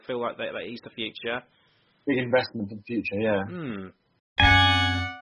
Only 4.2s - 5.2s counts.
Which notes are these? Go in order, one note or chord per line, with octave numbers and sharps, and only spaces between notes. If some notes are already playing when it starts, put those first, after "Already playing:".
F#2 C4 D5 F#5 G#5